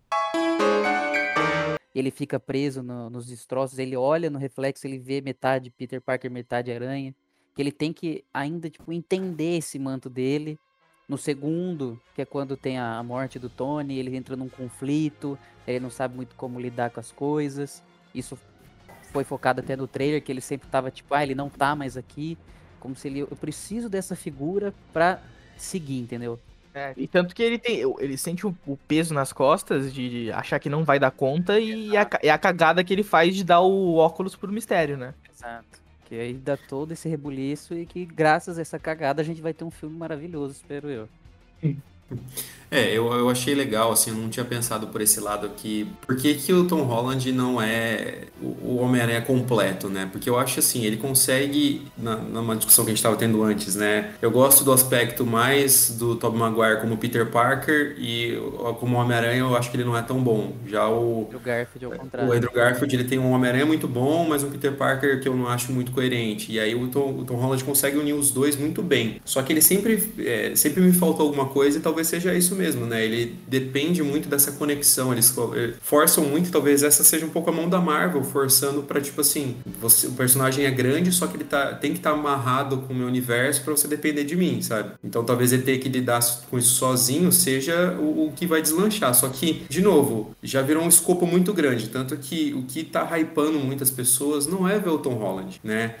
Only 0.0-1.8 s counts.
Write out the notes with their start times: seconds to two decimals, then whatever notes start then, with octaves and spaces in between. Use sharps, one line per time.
0.12 E5 G#5 C#6
0.34 E4
0.59 G#3 D4 G#4 C5 C#5
0.84 D4 F#5 C#7
1.14 G6 B6 C#7 D7
1.36 E2 D#3 A4 D5 D6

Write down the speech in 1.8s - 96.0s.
ele fica preso no- nos destroços, ele olha no reflexo, ele vê metade Peter Parker, metade aranha, que ele tem que ainda, tipo, entender esse manto dele. No segundo, que é quando tem a morte do Tony, ele entra num conflito, ele não sabe muito como lidar com as coisas. Isso foi focado até no trailer, que ele sempre tava tipo, ah, ele não tá mais aqui. Como se ele. Eu preciso dessa figura pra seguir, entendeu? É, e tanto que ele tem, ele sente o, o peso nas costas de, de achar que não vai dar conta e a, é a cagada que ele faz de dar o óculos pro mistério, né? Exato. Que aí dá todo esse rebuliço e que, graças a essa cagada, a gente vai ter um filme maravilhoso, espero eu. É, eu, eu achei legal, assim, eu não tinha pensado por esse lado aqui. Por que, que o Tom Holland não é o, o Homem-Aranha completo, né? Porque eu acho assim, ele consegue, na, numa discussão que a gente estava tendo antes, né? Eu gosto do aspecto mais do Tobey Maguire como Peter Parker e como Homem-Aranha eu acho que ele não é tão bom. Já o, O Garfield ao o contrário. Andrew Garfield ele tem um Homem-Aranha muito bom, mas um Peter Parker que eu não acho muito coerente. E aí o Tom, o Tom Holland consegue unir os dois muito bem. Só que ele sempre, é, sempre me faltou alguma coisa e talvez talvez seja isso mesmo, né? Ele depende muito dessa conexão, eles eh, forçam muito, talvez essa seja um pouco a mão da Marvel, forçando pra, tipo assim, você, o personagem é grande, só que ele tá, tem que estar amarrado com o meu universo pra você depender de mim, sabe? Então talvez ele ter que lidar com isso sozinho seja o, o que vai deslanchar. Só que, de novo, já virou um escopo muito grande, tanto que o que tá hypando muitas pessoas não é ver o Tom Holland, né?